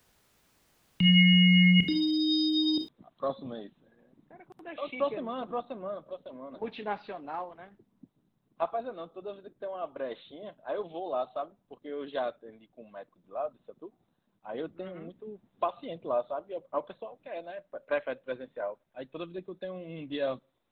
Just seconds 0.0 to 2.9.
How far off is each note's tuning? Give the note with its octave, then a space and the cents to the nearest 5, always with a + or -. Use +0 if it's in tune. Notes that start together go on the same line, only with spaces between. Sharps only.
F#3 -45
D#4 -5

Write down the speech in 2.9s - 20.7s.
próximo mês. Cara, quando é Próxima chique, semana, é próxima semana, próxima semana. multinacional, né? Rapaz, eu não, toda vez que tem uma brechinha, aí eu vou lá, sabe? Porque eu já atendi com um médico de lá, disse a tu. Aí eu tenho Uhum. muito paciente lá, sabe? Aí o pessoal quer, né? Prefere presencial. Aí toda vez que eu tenho um dia